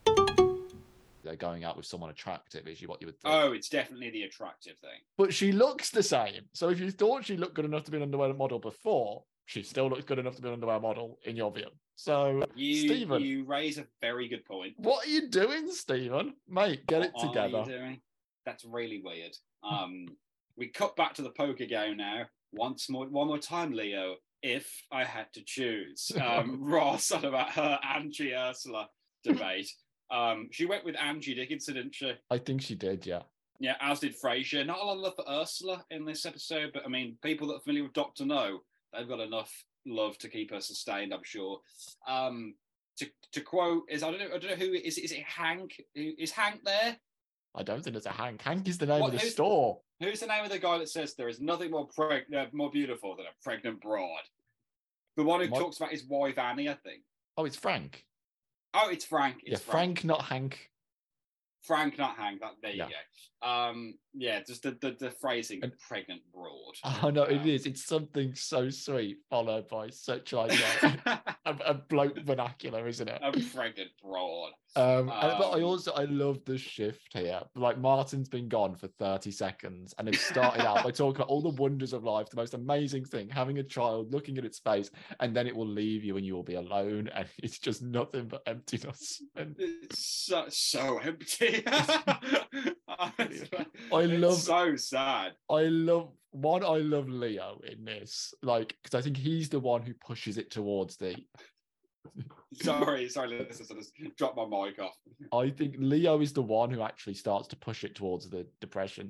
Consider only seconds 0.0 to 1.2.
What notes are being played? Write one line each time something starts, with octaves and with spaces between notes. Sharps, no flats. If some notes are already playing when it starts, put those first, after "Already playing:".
A4
G4
G#5
F#4